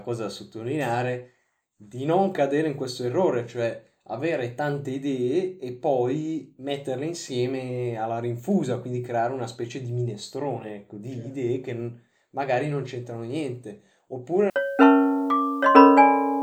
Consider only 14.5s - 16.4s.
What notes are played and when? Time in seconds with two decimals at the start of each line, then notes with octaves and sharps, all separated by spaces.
14.56 C#5
14.79 C#4 A#4 B4 E5 A5 C#6
15.30 D6
15.62 C#5 D#5 C6
15.75 C#4 A4 A#4 C#5 D#5 B5
15.97 D5 G#5